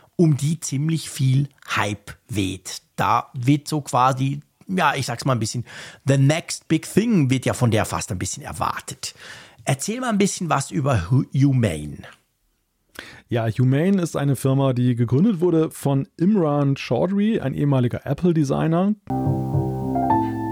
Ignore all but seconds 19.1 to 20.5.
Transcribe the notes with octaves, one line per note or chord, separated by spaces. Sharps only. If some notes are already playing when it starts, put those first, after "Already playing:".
Already playing: C2 C3 G5
C2
C2
C3
F5
G5
A2 A5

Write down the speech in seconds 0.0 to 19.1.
um die ziemlich viel Hype weht. Da wird so quasi, ja, ich sag's mal ein bisschen, the next big thing wird ja von der fast ein bisschen erwartet. Erzähl mal ein bisschen was über Humane. Ja, Humane ist eine Firma, die gegründet wurde von Imran Chaudhry, ein ehemaliger Apple-Designer